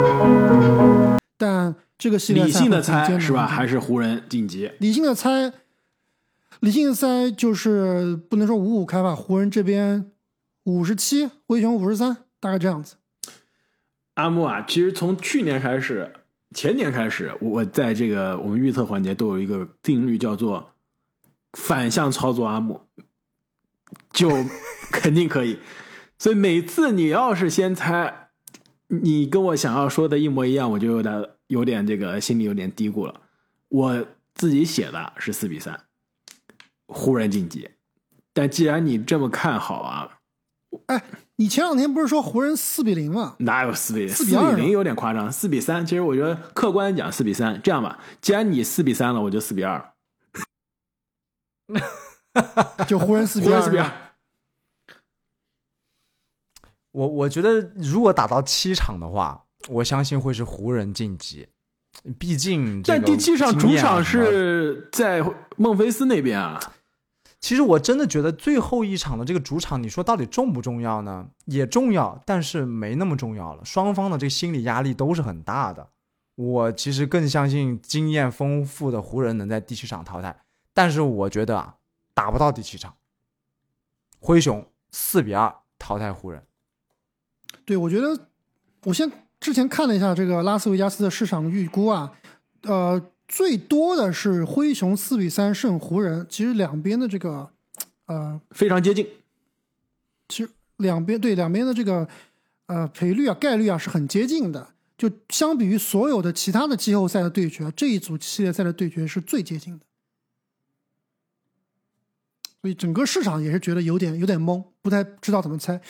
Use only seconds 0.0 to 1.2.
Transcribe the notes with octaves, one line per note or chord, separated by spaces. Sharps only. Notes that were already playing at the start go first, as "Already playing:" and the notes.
Already playing: C#3 B4
G#3 B3
B2 A#4
G#3 B3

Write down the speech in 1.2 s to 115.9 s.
但这个系列理性的猜是吧？还是湖人晋级？理性的猜，理性的猜就是不能说五五开吧。湖人这边五十七，灰熊五十三，大概这样子。阿木啊，其实从去年开始。前年开始，我在这个我们预测环节都有一个定律，叫做反向操作阿木，就肯定可以。所以每次你要是先猜，你跟我想要说的一模一样，我就有点有点这个心里有点嘀咕了。我自己写的是四比三，湖人晋级。但既然你这么看好啊，哎。你前两天不是说湖人四比零吗？哪有四比零？四比零有点夸张，四比三。其实我觉得客观讲四比三。这样吧，既然你四比三了，我就四比二。就湖人四比二。我我觉得如果打到七场的话，我相信会是湖人晋级。毕竟，在第七场主场是在孟菲斯那边啊。其实我真的觉得最后一场的这个主场，你说到底重不重要呢？也重要，但是没那么重要了。双方的这个心理压力都是很大的。我其实更相信经验丰富的湖人能在第七场淘汰，但是我觉得啊，打不到第七场。灰熊四比二淘汰湖人。对，我觉得我先之前看了一下这个拉斯维加斯的市场预估啊，呃。最多的是灰熊四比三胜湖人，其实两边的这个，呃，非常接近。其实两边对两边的这个，呃，赔率啊、概率啊是很接近的。就相比于所有的其他的季后赛的对决，这一组系列赛的对决是最接近的。所以整个市场也是觉得有点有点懵，不太知道怎么猜，